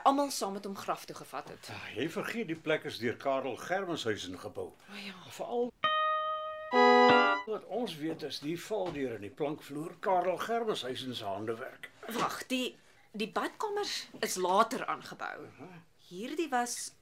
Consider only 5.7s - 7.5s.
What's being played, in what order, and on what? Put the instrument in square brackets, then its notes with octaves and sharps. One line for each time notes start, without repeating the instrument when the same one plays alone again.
[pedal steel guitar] D#5
[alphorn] B3 [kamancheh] G#4 [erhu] B5
[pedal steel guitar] D4 G4 F5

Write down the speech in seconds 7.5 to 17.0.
wat ons weet is die valdeur in die plankvloer Karel Germenshuisen se handewerk. Wag, die die badkamers is later aangebou. Hierdie was